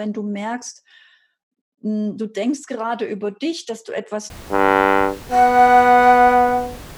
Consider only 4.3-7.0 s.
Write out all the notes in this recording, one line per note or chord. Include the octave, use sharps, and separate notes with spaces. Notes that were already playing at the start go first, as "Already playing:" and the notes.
G2
B3 F#5